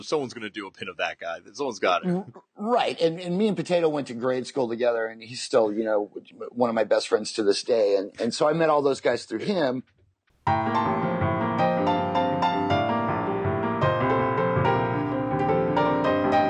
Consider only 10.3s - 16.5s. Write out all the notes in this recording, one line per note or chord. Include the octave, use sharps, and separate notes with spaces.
A2 G5 A#5
A#3
A5 C6
A1
F3
A2
A#3
F3 D#5 G5
G2
F5 A5
G2
C4 F5 A5
F3
F5 A5
G2
A2 D5 F5
A#3
A#1
G3
A2
A#3
A#2 C5 D#5
C2
A4 C5
C2
F3 A4 C5
A#2
G4 A#4
C2
D3
C4
D#2
G4
F3 A4
D3
A#4 D5
C4
G2 C5 D#5
A1
D#5 G5